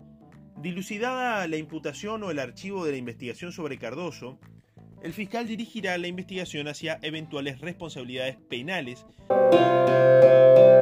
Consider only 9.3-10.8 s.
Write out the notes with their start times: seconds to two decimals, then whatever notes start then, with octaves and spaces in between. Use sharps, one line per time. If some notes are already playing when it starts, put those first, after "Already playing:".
Already playing: B2 G3 C4 G4
9.52 C3 F4
9.87 C3
10.22 C3
10.56 G3